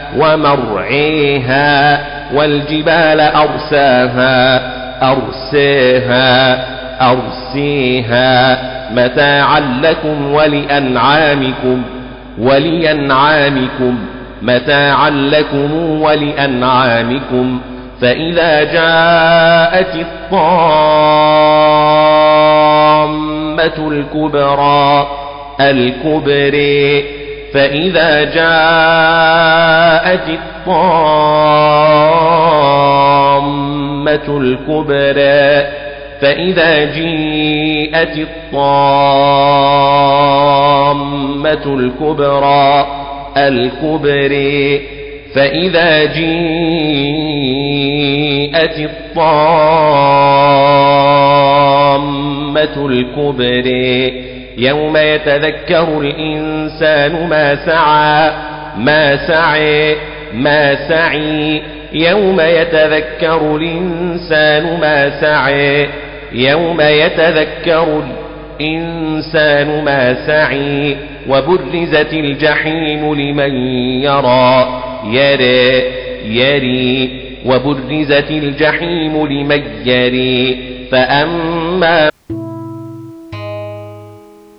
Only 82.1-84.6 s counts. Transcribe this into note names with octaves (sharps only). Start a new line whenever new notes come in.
A2 C3 A3 E4
G#2 G#3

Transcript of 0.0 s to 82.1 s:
ومرعيها والجبال أرساها أرساها. أرسيها متاعا لكم ولأنعامكم ولأنعامكم متاعا لكم ولأنعامكم. فإذا جاءت الطامة الكبرى الكبري فإذا جاءت الطامة الكبرى فإذا جيءت الطامة الكبرى الكبري فإذا جيءت الطامة الكبري يوم يتذكر الإنسان ما سعى ما سعي ما سعي يوم يتذكر الإنسان ما سعي يوم يتذكر الإنسان ما سعي وبرزت الجحيم لمن يرى يرى يري وبرزت الجحيم لمن يري. فأما